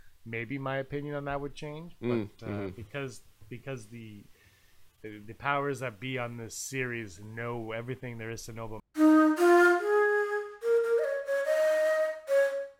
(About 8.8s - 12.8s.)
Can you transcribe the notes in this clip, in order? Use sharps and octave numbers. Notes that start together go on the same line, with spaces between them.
D#4
F4
G#4
A#4
A#4
D#5
C#5
C#5
D#5
C#5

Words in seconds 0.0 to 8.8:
maybe my opinion on that would change. But Mm, uh, mhm. because because the, the the powers that be on this series know everything there is to know about